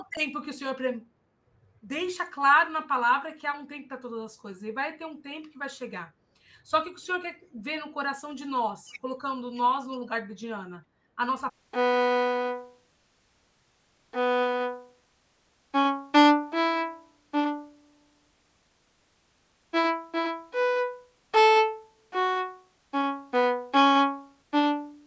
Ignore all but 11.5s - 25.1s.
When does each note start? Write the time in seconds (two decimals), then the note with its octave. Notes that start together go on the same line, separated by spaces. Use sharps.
11.75 B3
14.14 B3
15.74 C#4
16.14 D4
16.54 E4
17.34 D4
19.74 E4
20.14 E4
20.54 B4
21.34 A4
22.14 F#4
22.93 C#4
23.34 B3
23.74 C#4
24.53 D4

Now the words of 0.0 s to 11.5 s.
tempo que o Senhor deixa claro na palavra que há um tempo para todas as coisas. E vai ter um tempo que vai chegar. Só que o Senhor quer ver no coração de nós, colocando nós no lugar de Diana, a nossa